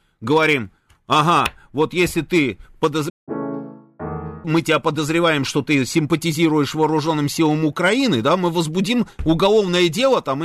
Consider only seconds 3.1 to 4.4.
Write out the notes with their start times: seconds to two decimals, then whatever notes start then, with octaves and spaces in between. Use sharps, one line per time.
3.28 C#3 E3 A3 C#4
3.99 E2 D#3 A3